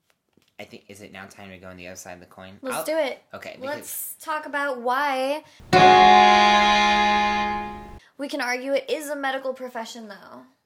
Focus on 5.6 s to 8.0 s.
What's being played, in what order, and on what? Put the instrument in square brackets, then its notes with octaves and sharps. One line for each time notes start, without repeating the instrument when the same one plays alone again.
[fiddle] G#3 F4 [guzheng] F#4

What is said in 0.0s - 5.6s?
I think is it now time to go on the other side of the coin? Let's I'll- do it. Okay, because Let's talk about why